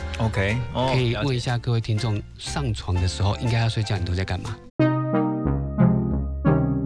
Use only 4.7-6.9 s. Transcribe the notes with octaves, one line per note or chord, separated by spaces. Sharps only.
C3 D#4 D#5
G3 A#3 D#4
C#2
C3 F3 G#3
C#2
C3 D#3 G3 C#4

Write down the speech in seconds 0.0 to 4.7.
OK，哦，可以问一下各位听众，上床的时候应该要睡觉，你都在干嘛？